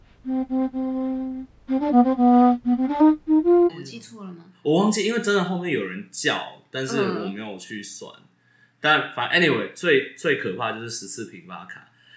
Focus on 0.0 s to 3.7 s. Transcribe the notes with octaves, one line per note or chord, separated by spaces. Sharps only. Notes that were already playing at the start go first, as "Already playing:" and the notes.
C4
C4
C4
C4
D4
B3
C4
B3
B3
C4
D4
D#4
D#4
F4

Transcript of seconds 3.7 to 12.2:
我记错了吗？我忘记，因为真的后面有人叫，但是我没有去算。但反正 anyway 最最可怕就是十四瓶巴卡。